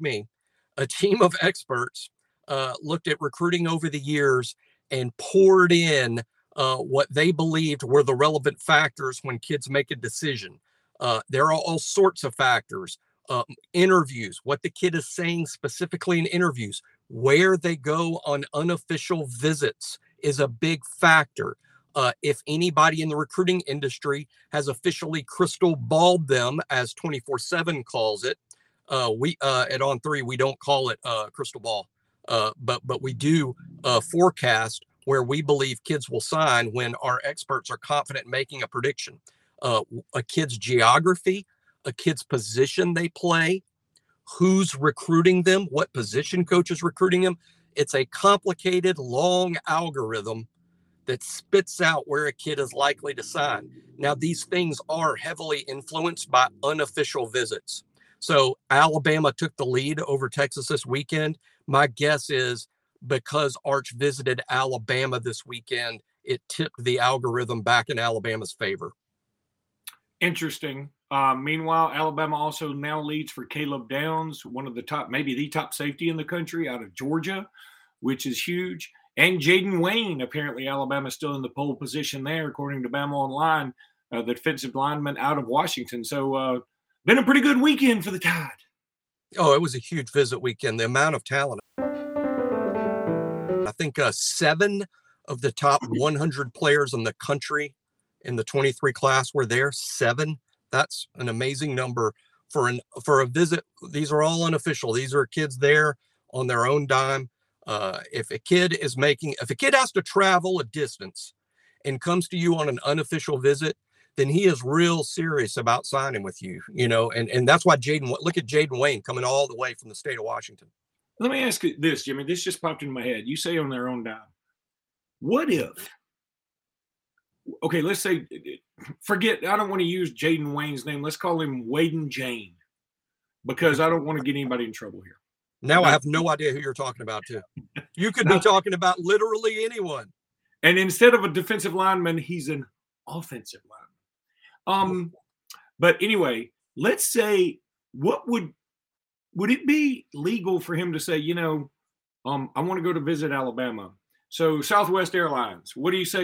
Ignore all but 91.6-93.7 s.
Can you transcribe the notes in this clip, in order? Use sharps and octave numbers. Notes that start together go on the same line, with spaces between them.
C4
D4
D4
C4
B3
A3
G3
A3
G3
E3
F#3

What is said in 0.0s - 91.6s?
me. A team of experts uh, looked at recruiting over the years and poured in uh, what they believed were the relevant factors when kids make a decision. Uh, there are all sorts of factors. Uh, interviews, what the kid is saying specifically in interviews, where they go on unofficial visits is a big factor. Uh, if anybody in the recruiting industry has officially crystal balled them, as 24 7 calls it, uh, we uh, at On Three, we don't call it uh, crystal ball. Uh, but but we do uh, forecast where we believe kids will sign when our experts are confident making a prediction. Uh, a kid's geography, a kid's position they play, who's recruiting them, what position coach is recruiting them. It's a complicated, long algorithm that spits out where a kid is likely to sign. Now, these things are heavily influenced by unofficial visits. So Alabama took the lead over Texas this weekend. My guess is because Arch visited Alabama this weekend, it tipped the algorithm back in Alabama's favor. Interesting. Uh, meanwhile, Alabama also now leads for Caleb Downs, one of the top, maybe the top safety in the country out of Georgia, which is huge. And Jayden Wayne, apparently Alabama still in the pole position there, according to Bama Online, uh, the defensive lineman out of Washington. So uh, been a pretty good weekend for the Tide. Oh, it was a huge visit weekend. The amount of talent.